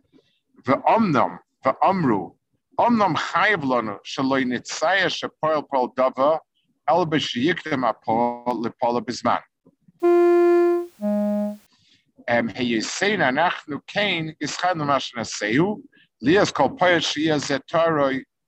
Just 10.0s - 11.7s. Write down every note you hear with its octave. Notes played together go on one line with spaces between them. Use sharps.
F4
G#3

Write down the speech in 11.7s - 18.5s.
Um, heyisein anachnu kain ischad namash nasehu lias kol poyet shia zetaroi